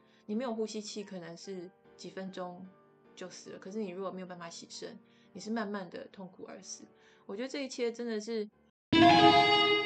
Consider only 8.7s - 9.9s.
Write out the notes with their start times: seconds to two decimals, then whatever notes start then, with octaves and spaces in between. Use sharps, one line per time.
8.93 E4
9.02 F5
9.11 G#5
9.20 G#4